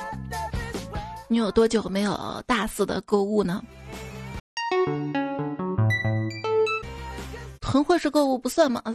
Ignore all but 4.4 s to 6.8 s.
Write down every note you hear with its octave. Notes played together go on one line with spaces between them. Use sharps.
A#5
F#4
D3
C#4
D3
F#3
A2
B6
A2
D7
A4
E6